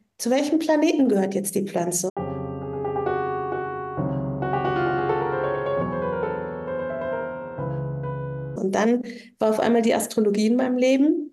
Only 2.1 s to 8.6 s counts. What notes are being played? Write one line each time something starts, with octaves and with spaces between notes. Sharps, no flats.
F2 C#3 F#3 G4
G#4
G#4
G4
G4
F#4
F#4
C#2 C3 D#3 F#3
F#4
G4
F#4
F4
F#4
G#4
A4
A#4
C5
C#5
C#5
C#5
E2 B2 F#3 C#5
C5
B4
A#4
A4
C5
C5
E5
C5
A#4
C#2 C#3 E3 B4
B4